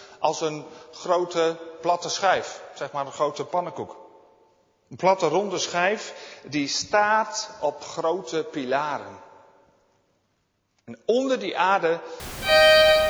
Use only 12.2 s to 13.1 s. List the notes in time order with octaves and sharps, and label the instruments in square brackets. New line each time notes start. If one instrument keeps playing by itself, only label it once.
[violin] D#5 G5